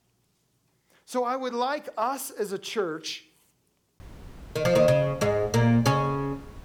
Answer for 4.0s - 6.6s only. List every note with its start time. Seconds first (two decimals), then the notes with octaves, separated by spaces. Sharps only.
4.56 D#3
4.65 F3
4.75 D#2 D#3
4.88 C#3
5.21 G#2 G#3
5.54 A#2 A#3
5.86 C#3 C#4